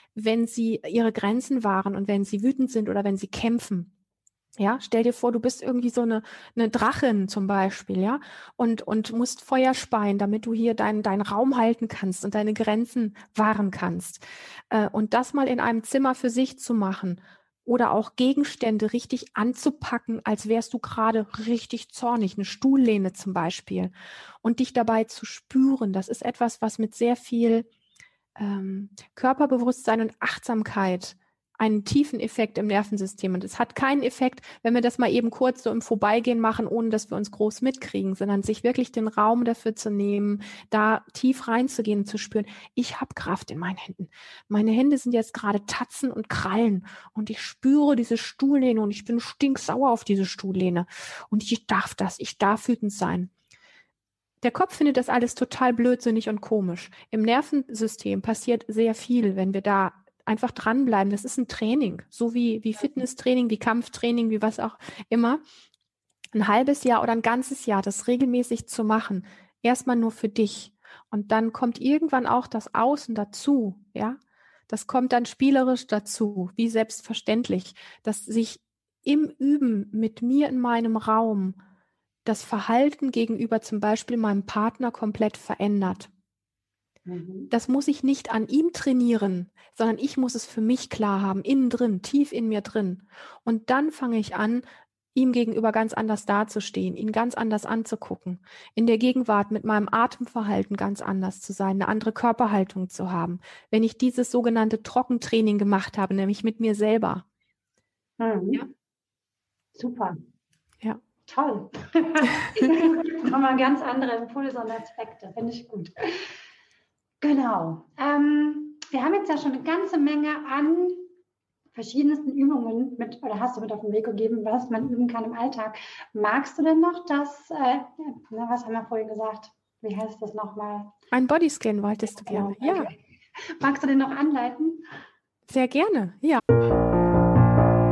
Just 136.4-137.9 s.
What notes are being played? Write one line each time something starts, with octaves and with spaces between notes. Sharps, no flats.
A#2 A#4
A#1
F3
A#1
A#2
A#1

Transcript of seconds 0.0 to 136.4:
wenn sie ihre Grenzen wahren und wenn sie wütend sind oder wenn sie kämpfen. Ja, stell dir vor, du bist irgendwie so eine, eine Drachin zum Beispiel, ja, und, und musst Feuer speien, damit du hier deinen deinen Raum halten kannst und deine Grenzen wahren kannst. Äh, und das mal in einem Zimmer für sich zu machen oder auch Gegenstände richtig anzupacken, als wärst du gerade richtig zornig, eine Stuhllehne zum Beispiel, und dich dabei zu spüren, das ist etwas, was mit sehr viel ähm, Körperbewusstsein und Achtsamkeit einen tiefen Effekt im Nervensystem. Und es hat keinen Effekt, wenn wir das mal eben kurz so im Vorbeigehen machen, ohne dass wir uns groß mitkriegen, sondern sich wirklich den Raum dafür zu nehmen, da tief reinzugehen und zu spüren, ich habe Kraft in meinen Händen. Meine Hände sind jetzt gerade Tatzen und Krallen und ich spüre diese Stuhllehne und ich bin stinksauer auf diese Stuhllehne. Und ich darf das, ich darf wütend sein. Der Kopf findet das alles total blödsinnig und komisch. Im Nervensystem passiert sehr viel, wenn wir da einfach dranbleiben. Das ist ein Training, so wie, wie Fitnesstraining, wie Kampftraining, wie was auch immer. Ein halbes Jahr oder ein ganzes Jahr, das regelmäßig zu machen. Erstmal nur für dich. Und dann kommt irgendwann auch das Außen dazu, ja. Das kommt dann spielerisch dazu, wie selbstverständlich, dass sich im Üben mit mir in meinem Raum das Verhalten gegenüber zum Beispiel meinem Partner komplett verändert. Mhm. Das muss ich nicht an ihm trainieren, sondern ich muss es für mich klar haben, innen drin, tief in mir drin. Und dann fange ich an, ihm gegenüber ganz anders dazustehen, ihn ganz anders anzugucken, in der Gegenwart mit meinem Atemverhalten ganz anders zu sein, eine andere Körperhaltung zu haben. Wenn ich dieses sogenannte Trockentraining gemacht habe, nämlich mit mir selber. Mhm. Ja. Super. Ja. Toll. Nochmal ganz andere Impulse und Aspekte. Finde ich gut. Genau. Ähm, wir haben jetzt ja schon eine ganze Menge an verschiedensten Übungen mit oder hast du mit auf den Weg gegeben, was man üben kann im Alltag. Magst du denn noch das, äh, was haben wir vorhin gesagt? Wie heißt das nochmal? Ein Bodyscan wolltest du gerne, genau. ja. Magst du den noch anleiten? Sehr gerne, ja.